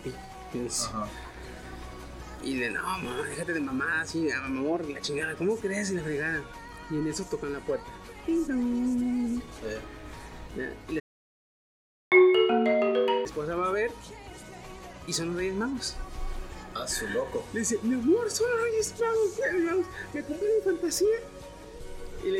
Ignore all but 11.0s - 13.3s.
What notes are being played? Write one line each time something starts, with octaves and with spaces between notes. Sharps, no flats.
F#4
A4
A#3
D#5
G4
B4
A#5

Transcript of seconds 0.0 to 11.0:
ti. Y dice, Ajá. y le, no, mamá, déjate de mamá, así, amor, la chingada, ¿cómo crees? Y la fregada. Y en eso tocan la puerta. Y la